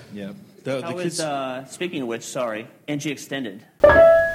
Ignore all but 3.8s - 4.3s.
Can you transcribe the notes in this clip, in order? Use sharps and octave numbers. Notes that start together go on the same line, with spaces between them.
D5
G#6
E5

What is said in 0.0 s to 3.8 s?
Yeah. yeah. The, How the is kids. uh, speaking of which? Sorry, NG extended.